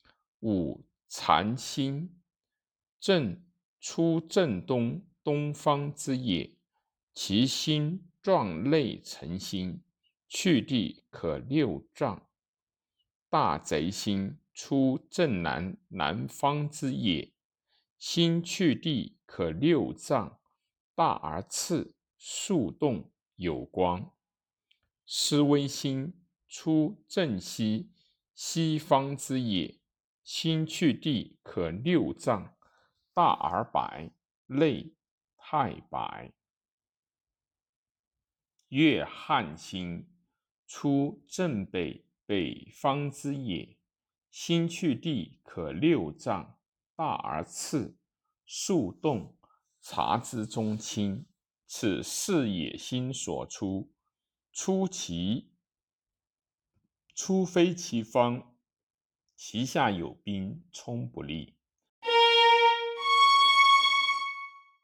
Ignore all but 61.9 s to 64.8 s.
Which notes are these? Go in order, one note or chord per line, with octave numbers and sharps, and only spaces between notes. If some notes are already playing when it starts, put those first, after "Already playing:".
A#4
C#6